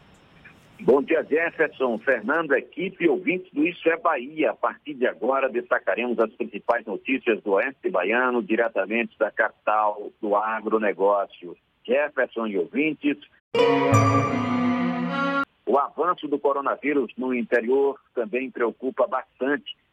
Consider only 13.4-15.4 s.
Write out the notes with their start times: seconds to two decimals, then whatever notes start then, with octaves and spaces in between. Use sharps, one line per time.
13.55 C#3 A#4 B4
13.92 A2 D6
14.26 F3 B3
15.08 C#4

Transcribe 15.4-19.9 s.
o avanço do coronavírus no interior também preocupa bastante.